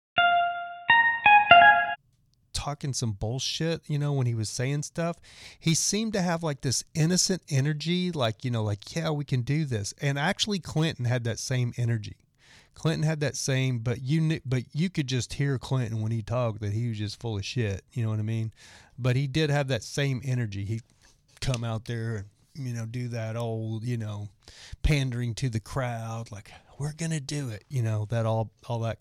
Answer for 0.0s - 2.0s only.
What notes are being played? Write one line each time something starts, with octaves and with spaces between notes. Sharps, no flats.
F5
A#5
G#5
F5
G#5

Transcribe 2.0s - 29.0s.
talking some bullshit, you know, when he was saying stuff. He seemed to have like this innocent energy, like, you know, like, yeah, we can do this. And actually, Clinton had that same energy. Clinton had that same, but you knew, but you could just hear Clinton when he talked that he was just full of shit. You know what I mean? But he did have that same energy. He come out there and you know do that old you know pandering to the crowd like we're gonna do it you know that all all that